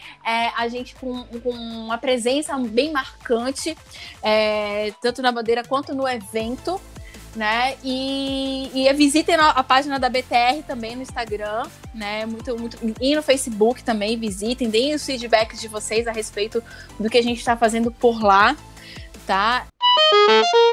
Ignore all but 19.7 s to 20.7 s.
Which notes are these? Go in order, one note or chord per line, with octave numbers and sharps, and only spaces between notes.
B5
D#5
G#4
A3
F5
A#4